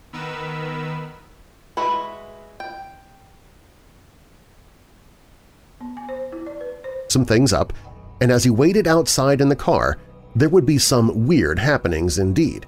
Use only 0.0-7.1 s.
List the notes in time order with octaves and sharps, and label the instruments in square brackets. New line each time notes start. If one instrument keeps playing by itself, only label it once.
[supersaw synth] D#3 B3 A#4 B4 E6
[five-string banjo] G#3 E4 F#4 B4
G5
[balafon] B3
G#5
C5
E4
D5
B4
C5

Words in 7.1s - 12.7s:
some things up, and as he waited outside in the car, there would be some weird happenings indeed.